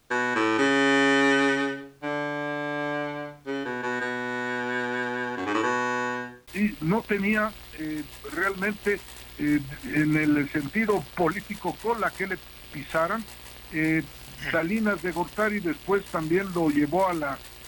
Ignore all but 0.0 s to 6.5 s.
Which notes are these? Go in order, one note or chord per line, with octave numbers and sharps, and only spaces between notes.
B2
A2
C#3
D3
C#3
B2
B2
B2
F#2
G#2
A2
B2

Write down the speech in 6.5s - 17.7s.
no tenía realmente en el sentido político con la que le pisaran. Salinas de Gortari después también lo llevó a la,